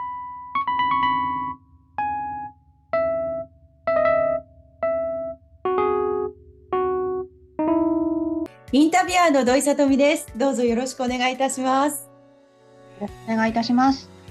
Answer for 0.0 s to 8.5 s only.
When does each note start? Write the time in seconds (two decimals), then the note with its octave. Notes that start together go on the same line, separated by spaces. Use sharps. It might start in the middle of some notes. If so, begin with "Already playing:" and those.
Already playing: B5
0.55 C#6
0.68 B5
0.79 B5
0.91 C#6
1.03 B5
1.98 G#5
2.93 E5
3.87 E5
3.96 D#5
4.05 E5
4.83 E5
5.65 F#4
5.78 G#4
6.73 F#4
7.59 D#4
7.68 E4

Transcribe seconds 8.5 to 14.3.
インタビュアーの土井さとみです。どうぞよろしくお願いいたします。お願いいたします。